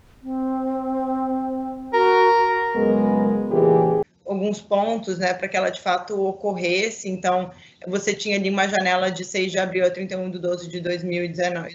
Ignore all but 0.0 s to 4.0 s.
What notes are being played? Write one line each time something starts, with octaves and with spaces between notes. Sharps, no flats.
C4
F#4 A#4
F#2 C#3 G#3 B3 A#4
A#2 C#3 E3 G4 G#4